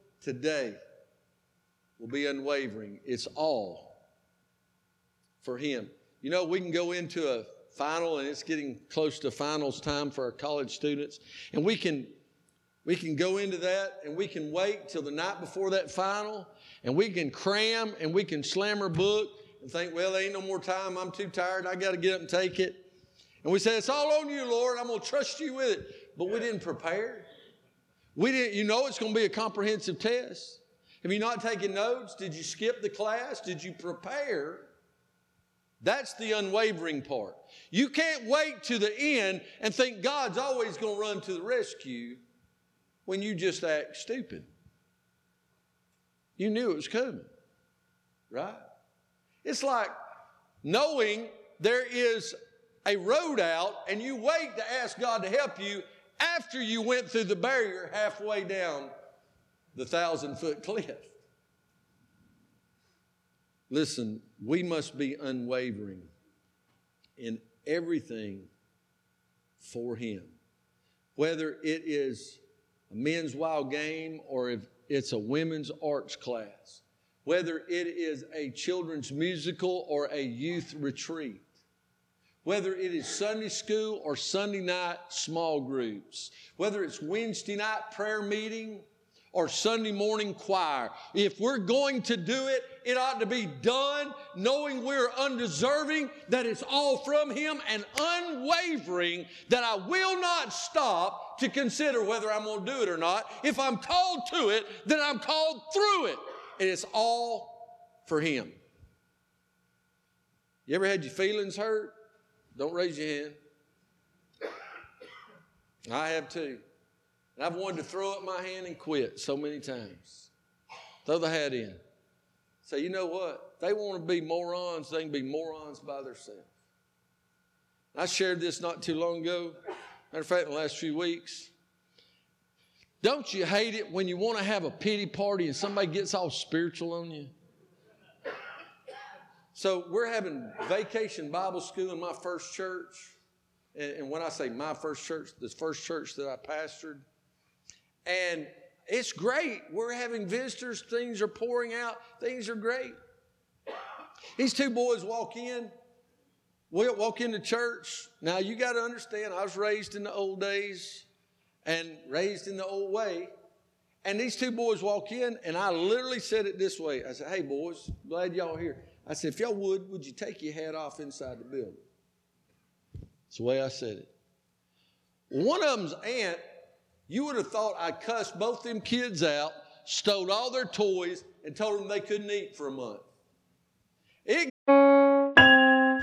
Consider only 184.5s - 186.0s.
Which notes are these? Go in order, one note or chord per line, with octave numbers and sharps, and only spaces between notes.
C#4
C4 G#6 F7